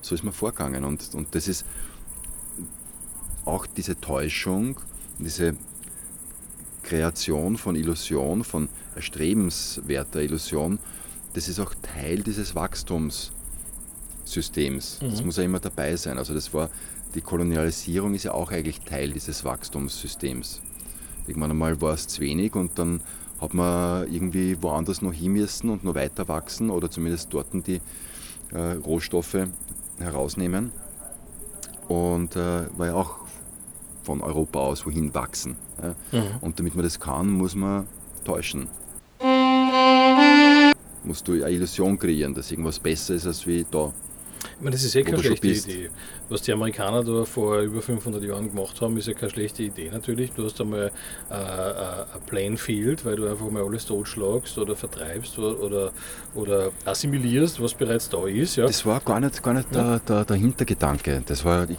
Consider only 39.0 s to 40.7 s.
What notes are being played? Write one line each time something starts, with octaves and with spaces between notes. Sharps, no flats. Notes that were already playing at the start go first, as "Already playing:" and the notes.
C4
C4
D4